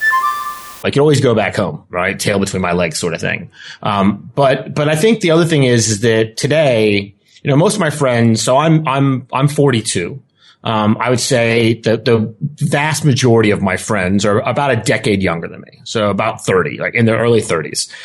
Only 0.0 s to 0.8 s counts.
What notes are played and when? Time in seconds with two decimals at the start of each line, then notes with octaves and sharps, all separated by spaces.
0.01 A6
0.12 C6
0.22 D6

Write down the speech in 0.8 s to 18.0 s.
I could always go back home, right? Tail between my legs sort of thing. Um, but, but I think the other thing is, is that today, you know, most of my friends, so I'm, I'm, I'm 42. Um, I would say that the vast majority of my friends are about a decade younger than me. So about 30, like in their early 30s.